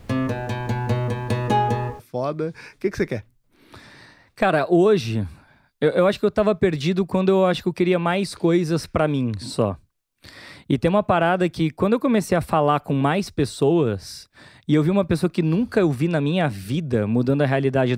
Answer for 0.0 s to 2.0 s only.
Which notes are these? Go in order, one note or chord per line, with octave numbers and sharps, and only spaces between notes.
C3
B2
B2
B2
B2
B2
B2
B2 G#4
B2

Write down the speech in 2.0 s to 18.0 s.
foda. O que que você quer? Cara, hoje, eu, eu acho que eu tava perdido quando eu acho que eu queria mais coisas pra mim só. E tem uma parada que quando eu comecei a falar com mais pessoas, e eu vi uma pessoa que nunca eu vi na minha vida mudando a realidade